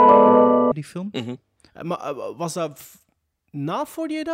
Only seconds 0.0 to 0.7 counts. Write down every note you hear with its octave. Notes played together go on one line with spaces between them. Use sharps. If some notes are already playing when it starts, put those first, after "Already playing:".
Already playing: F3 G#3 B3 A4 B4
D5
B2